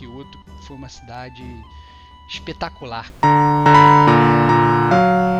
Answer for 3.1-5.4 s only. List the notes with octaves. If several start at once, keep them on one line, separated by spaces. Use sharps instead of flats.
D3 A#5
D3 A#5
B5
A#5
A#2 A#5
A#2 A#5
F#3 F5